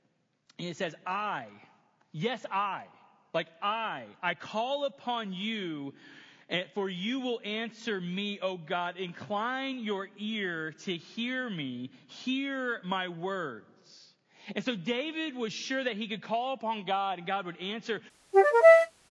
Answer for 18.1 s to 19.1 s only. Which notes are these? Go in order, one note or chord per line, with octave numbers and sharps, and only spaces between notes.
G4
D5
A#4
E5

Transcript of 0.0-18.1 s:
it says, I, yes, I, like I, I call upon you for you will answer me, O God. Incline your ear to hear me. Hear my words. And so David was sure that he could call upon God and God would answer,